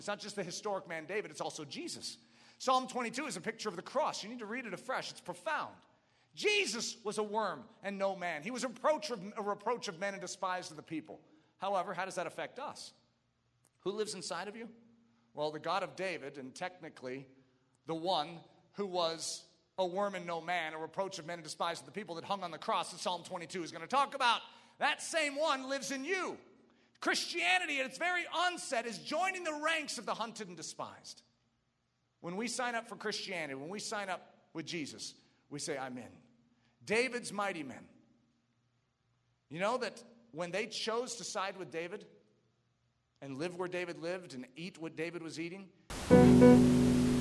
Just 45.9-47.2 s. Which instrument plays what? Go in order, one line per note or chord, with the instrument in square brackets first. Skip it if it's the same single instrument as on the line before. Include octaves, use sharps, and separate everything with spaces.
[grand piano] E2 C#3 F#3 C#4 [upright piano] B3
[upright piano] B3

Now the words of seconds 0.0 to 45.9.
It's not just the historic man David. It's also Jesus. Psalm 22 is a picture of the cross. You need to read it afresh. It's profound. Jesus was a worm and no man. He was a reproach of, a reproach of men and despised of the people. However, how does that affect us? Who lives inside of you? Well, the God of David, and technically the one who was a worm and no man, a reproach of men and despised of the people that hung on the cross that Psalm 22 is going to talk about. That same one lives in you. Christianity, at its very onset, is joining the ranks of the hunted and despised. When we sign up for Christianity, when we sign up with Jesus, we say, I'm in. David's mighty men. You know that when they chose to side with David and live where David lived and eat what David was eating,